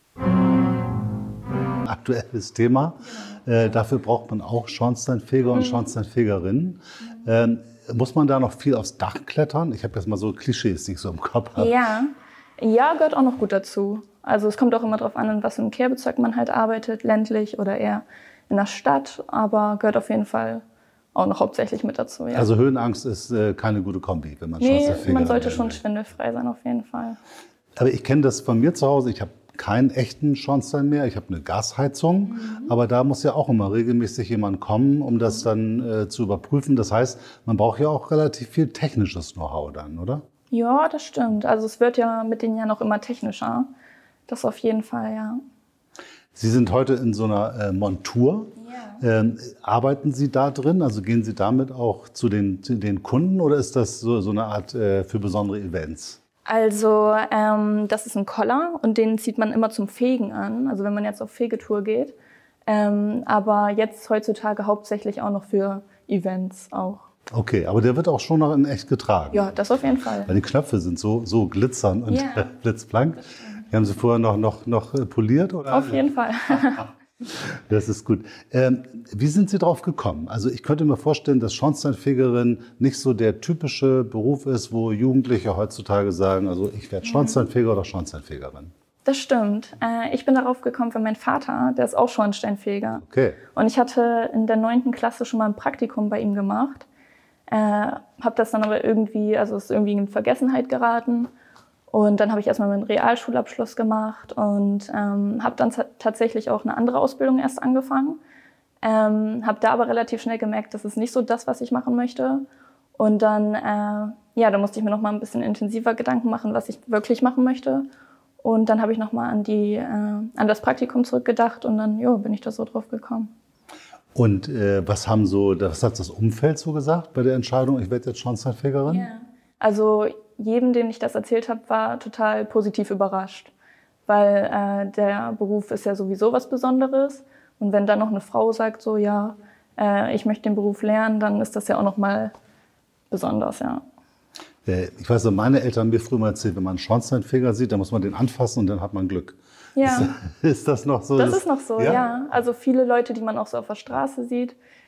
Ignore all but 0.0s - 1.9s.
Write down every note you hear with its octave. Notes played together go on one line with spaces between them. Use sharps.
F2 A#2 F#3 C4
G#1
C3 G3 A#3 B3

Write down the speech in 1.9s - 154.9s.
aktuelles Thema. Äh, dafür braucht man auch Schornsteinfeger und mhm. Schornsteinfegerinnen. Ähm, muss man da noch viel aufs Dach klettern? Ich habe jetzt mal so Klischees, die ich so im Kopf habe. Ja. ja, gehört auch noch gut dazu. Also es kommt auch immer darauf an, in was für einem Kehrbezirk man halt arbeitet, ländlich oder eher in der Stadt, aber gehört auf jeden Fall auch noch hauptsächlich mit dazu. Ja. Also Höhenangst ist äh, keine gute Kombi, wenn man nee, man sollte schon schwindelfrei sein auf jeden Fall. Aber ich kenne das von mir zu Hause. Ich habe keinen echten Schornstein mehr. Ich habe eine Gasheizung, mhm. aber da muss ja auch immer regelmäßig jemand kommen, um das dann äh, zu überprüfen. Das heißt, man braucht ja auch relativ viel technisches Know-how dann, oder? Ja, das stimmt. Also es wird ja mit den Jahren auch immer technischer. Das auf jeden Fall, ja. Sie sind heute in so einer äh, Montur. Ja. Ähm, arbeiten Sie da drin? Also gehen Sie damit auch zu den, zu den Kunden oder ist das so, so eine Art äh, für besondere Events? Also ähm, das ist ein Collar und den zieht man immer zum Fegen an, also wenn man jetzt auf Fegetour geht. Ähm, aber jetzt heutzutage hauptsächlich auch noch für Events auch. Okay, aber der wird auch schon noch in echt getragen. Ja, das auf jeden Fall. Weil die Knöpfe sind so, so glitzern und ja. blitzblank. Die haben Sie vorher noch, noch, noch poliert? Oder? Auf jeden Fall. Das ist gut. Ähm, wie sind Sie drauf gekommen? Also ich könnte mir vorstellen, dass Schornsteinfegerin nicht so der typische Beruf ist, wo Jugendliche heutzutage sagen, also ich werde mhm. Schornsteinfeger oder Schornsteinfegerin. Das stimmt. Äh, ich bin darauf gekommen für meinen Vater, der ist auch Schornsteinfeger. Okay. Und ich hatte in der neunten Klasse schon mal ein Praktikum bei ihm gemacht. Äh, habe das dann aber irgendwie, also ist irgendwie in Vergessenheit geraten und dann habe ich erstmal meinen Realschulabschluss gemacht und ähm, habe dann tatsächlich auch eine andere Ausbildung erst angefangen. Ähm, habe da aber relativ schnell gemerkt, das ist nicht so das, was ich machen möchte. Und dann, äh, ja, da musste ich mir noch mal ein bisschen intensiver Gedanken machen, was ich wirklich machen möchte. Und dann habe ich noch mal an die, äh, an das Praktikum zurückgedacht und dann, jo, bin ich da so drauf gekommen. Und äh, was haben so, was hat das Umfeld so gesagt bei der Entscheidung, ich werde jetzt Schornsteinfegerin? Ja. Also jedem, dem ich das erzählt habe, war total positiv überrascht, weil äh, der Beruf ist ja sowieso was Besonderes. Und wenn dann noch eine Frau sagt, so ja, äh, ich möchte den Beruf lernen, dann ist das ja auch noch mal besonders, ja. Äh, ich weiß, meine Eltern haben mir früher mal erzählt, wenn man einen Schornsteinfeger sieht, dann muss man den anfassen und dann hat man Glück. Ja. Ist, ist das noch so? Das ist noch so, ja? ja. Also viele Leute, die man auch so auf der Straße sieht,